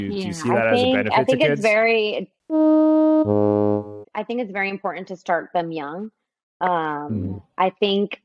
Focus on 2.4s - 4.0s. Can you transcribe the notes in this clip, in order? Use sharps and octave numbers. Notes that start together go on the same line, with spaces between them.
D#4
G#2